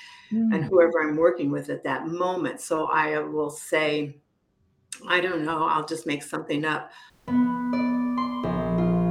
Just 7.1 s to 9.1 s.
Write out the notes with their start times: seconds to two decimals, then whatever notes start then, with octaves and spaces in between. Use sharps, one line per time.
7.28 B3
7.73 D5
8.17 C6
8.43 A#1
8.78 F4